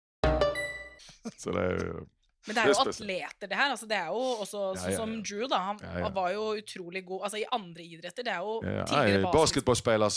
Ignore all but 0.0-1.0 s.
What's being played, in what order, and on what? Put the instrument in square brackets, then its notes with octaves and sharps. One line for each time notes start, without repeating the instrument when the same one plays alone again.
[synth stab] B1 D3 [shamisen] D#3
[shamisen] D5
[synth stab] B6